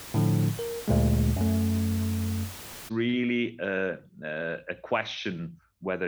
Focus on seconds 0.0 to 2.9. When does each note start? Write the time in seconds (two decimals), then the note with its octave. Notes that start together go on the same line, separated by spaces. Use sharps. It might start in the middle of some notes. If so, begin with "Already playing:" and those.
0.14 A2 D3 F3
0.59 A#4
0.88 D2 A#2 G#3
1.36 F#2 A3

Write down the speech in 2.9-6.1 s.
really a, a question whether